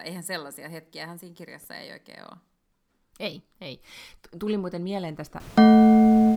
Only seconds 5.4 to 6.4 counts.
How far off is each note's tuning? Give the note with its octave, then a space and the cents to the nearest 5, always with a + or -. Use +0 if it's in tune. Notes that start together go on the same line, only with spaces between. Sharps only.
A3 +0 F#5 +0